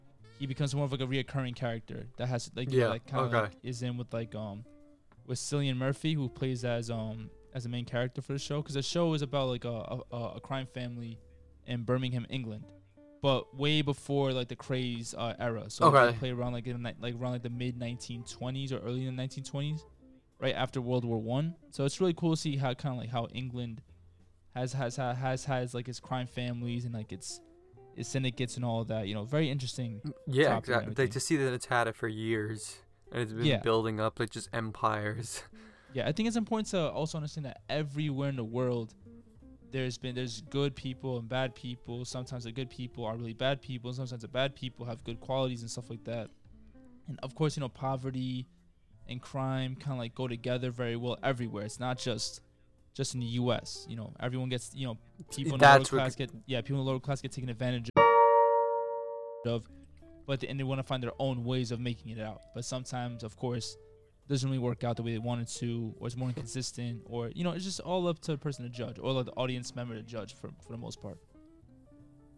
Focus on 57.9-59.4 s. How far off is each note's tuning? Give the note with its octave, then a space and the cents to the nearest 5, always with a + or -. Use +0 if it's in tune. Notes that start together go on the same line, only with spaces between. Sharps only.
A#4 +0 D5 -40 A#5 +10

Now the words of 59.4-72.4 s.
of, but and they want to find their own ways of making it out. But sometimes, of course, doesn't really work out the way they wanted to, or it's more inconsistent, or you know, it's just all up to the person to judge, or like the audience member to judge for for the most part.